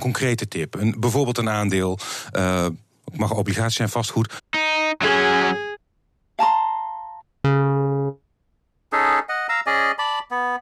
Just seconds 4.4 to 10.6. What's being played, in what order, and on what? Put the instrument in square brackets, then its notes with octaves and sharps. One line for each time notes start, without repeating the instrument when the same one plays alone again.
[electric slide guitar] D#4
[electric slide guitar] F#3 C#4 [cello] G#4
[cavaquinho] F5 A5 A#5 C6
[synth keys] C#3
[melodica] C#4 D#4 G#4 A4
D#5 F#5
F5 A#5 E6
C#4 G#4 D5 D#5
D5 A5 B5
B3